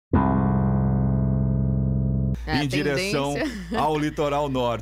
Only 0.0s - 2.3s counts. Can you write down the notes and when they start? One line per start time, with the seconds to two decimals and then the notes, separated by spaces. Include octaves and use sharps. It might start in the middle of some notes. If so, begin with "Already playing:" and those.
0.13 C2 F2 G#2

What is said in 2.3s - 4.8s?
É, em direção ao litoral norte